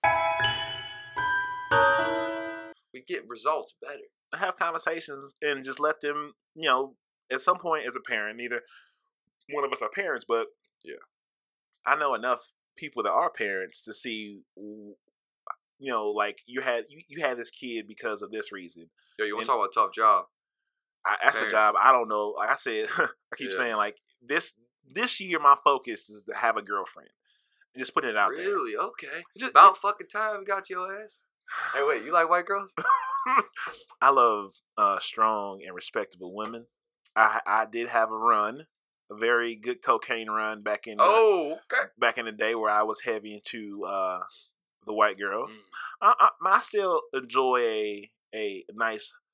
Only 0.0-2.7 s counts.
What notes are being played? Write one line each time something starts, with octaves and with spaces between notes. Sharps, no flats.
E5 G#5 B5 G#6 C#7
G#6 F#7
B5 G6
A#4 C#5 A5 D#6 F#6 G6
E4